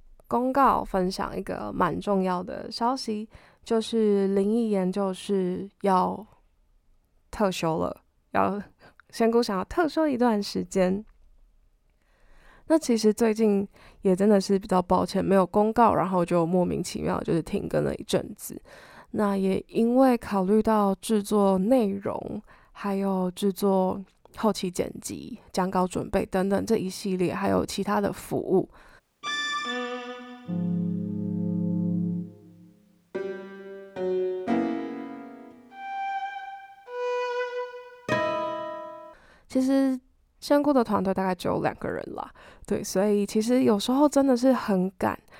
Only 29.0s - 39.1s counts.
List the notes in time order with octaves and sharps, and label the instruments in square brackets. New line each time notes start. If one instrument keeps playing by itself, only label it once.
[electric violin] D6 A6
B3
[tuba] G#2 [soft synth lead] F3
[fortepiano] G3
F#3
C#3 A#3 B3 E4 G#4
[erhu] G5
B4
[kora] E4 D#5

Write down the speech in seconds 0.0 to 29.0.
公告分享一个蛮重要的消息，就是灵异研究室要特休了，要仙姑想要特休一段时间。那其实最近也真的是比较抱歉，没有公告，然后就莫名其妙就是停更了一阵子。那也因为考虑到制作内容，还有制作后期剪辑、讲稿准备等等这一系列，还有其他的服务，